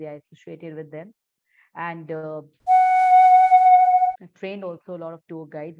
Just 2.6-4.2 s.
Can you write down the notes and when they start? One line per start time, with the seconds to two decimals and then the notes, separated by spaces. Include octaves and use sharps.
2.68 F#5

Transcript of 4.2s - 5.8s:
trained also a lot of tour guides.